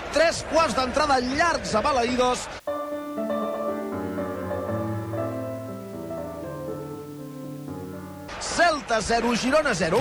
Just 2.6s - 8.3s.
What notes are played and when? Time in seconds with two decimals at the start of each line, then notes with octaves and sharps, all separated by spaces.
2.67 D4 D5
2.92 D4
3.17 A3 E5
3.30 D5
3.42 A3 D5
3.54 D5
3.68 D4 G4
3.92 F#2
4.18 F#2 D5
4.34 C5
4.43 F#2
4.50 D5
4.67 A2 D5
4.92 A2
5.13 D5
5.17 C4 E5
5.43 C4
5.68 G3
5.93 E2
6.10 E5
6.18 D4 D5
6.42 D3 C5
6.68 D3 A4
6.93 D3
7.18 C4
7.43 D3
7.68 F#2
7.93 D4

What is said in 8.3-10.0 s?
Celta 0, Girona 0.